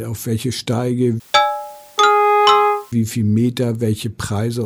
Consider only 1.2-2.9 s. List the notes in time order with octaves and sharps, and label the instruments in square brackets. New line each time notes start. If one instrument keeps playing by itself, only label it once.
[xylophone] D5 G#5 E6
[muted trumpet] G#4 [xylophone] D#6 F6
[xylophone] C6 E6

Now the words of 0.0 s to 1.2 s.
auf welche Steige,